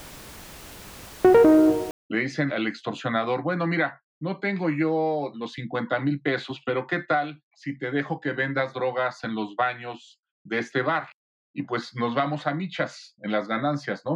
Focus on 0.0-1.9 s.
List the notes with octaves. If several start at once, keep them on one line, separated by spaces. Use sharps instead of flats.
F#4
A#4
D#4